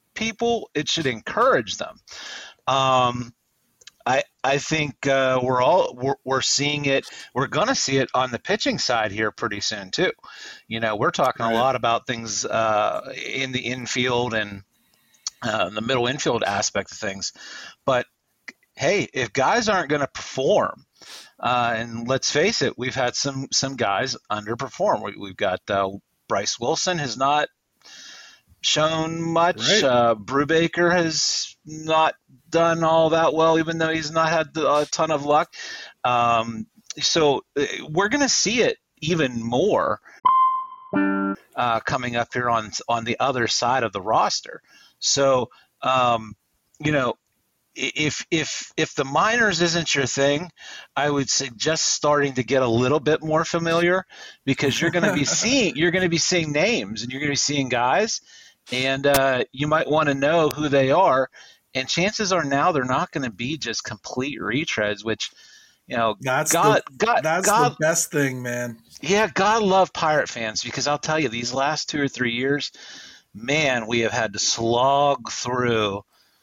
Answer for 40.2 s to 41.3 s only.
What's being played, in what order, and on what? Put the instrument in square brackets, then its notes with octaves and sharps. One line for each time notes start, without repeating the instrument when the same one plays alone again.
[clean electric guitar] B5 C6
G3 D4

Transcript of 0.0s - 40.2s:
people, it should encourage them. Um, I I think uh, we're all we're, we're seeing it. We're going to see it on the pitching side here pretty soon too. You know, we're talking right. a lot about things uh, in the infield and uh, the middle infield aspect of things, but hey, if guys aren't going to perform, uh, and let's face it, we've had some some guys underperform. We, have got uh, Bryce Wilson has not shown much. Right. Uh, Brubaker has not done all that well, even though he's not had a ton of luck. Um, so uh, we're going to see it even more